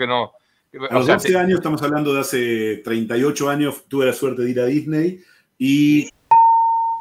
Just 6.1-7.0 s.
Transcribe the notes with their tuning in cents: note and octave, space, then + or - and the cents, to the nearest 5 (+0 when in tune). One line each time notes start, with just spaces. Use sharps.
A#5 -35